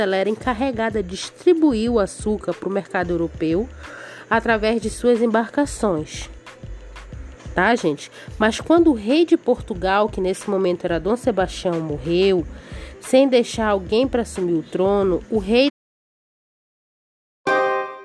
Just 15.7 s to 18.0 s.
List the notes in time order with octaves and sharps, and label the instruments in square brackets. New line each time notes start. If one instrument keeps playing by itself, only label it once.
[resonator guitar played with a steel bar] G4 D#5 [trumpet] C5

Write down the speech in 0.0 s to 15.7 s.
era encarregada de distribuir o açúcar para o mercado europeu através de suas embarcações. Tá, gente? Mas quando o rei de Portugal, que nesse momento era Dom Sebastião, morreu, sem deixar alguém para assumir o trono, o rei